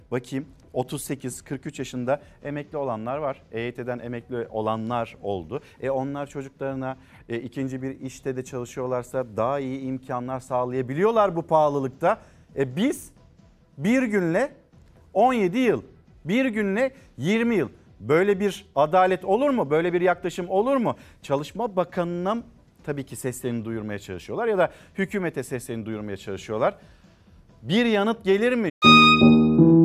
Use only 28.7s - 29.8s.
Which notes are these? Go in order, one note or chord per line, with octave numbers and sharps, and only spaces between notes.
D#2 D#6
D#2
E3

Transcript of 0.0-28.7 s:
Bakayım 38-43 yaşında emekli olanlar var. EYT'den emekli olanlar oldu. E onlar çocuklarına e, ikinci bir işte de çalışıyorlarsa daha iyi imkanlar sağlayabiliyorlar bu pahalılıkta. E biz bir günle 17 yıl, bir günle 20 yıl. Böyle bir adalet olur mu? Böyle bir yaklaşım olur mu? Çalışma Bakanı'na tabii ki seslerini duyurmaya çalışıyorlar ya da hükümete seslerini duyurmaya çalışıyorlar. Bir yanıt gelir mi?